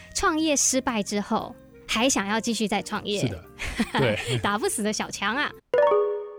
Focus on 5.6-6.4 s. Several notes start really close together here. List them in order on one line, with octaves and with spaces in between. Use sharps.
B4 D5 A#5 C#6 G#4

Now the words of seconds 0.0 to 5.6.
创业失败之后，还想要继续再创业，是的，对， 打不死的小强啊。